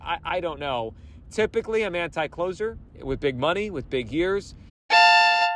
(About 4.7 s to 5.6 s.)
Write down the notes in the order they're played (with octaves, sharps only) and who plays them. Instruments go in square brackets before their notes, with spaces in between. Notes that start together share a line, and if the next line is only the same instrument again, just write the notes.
[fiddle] F5 A5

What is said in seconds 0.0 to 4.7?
I, I don't know. Typically, I'm anti closer with big money, with big years.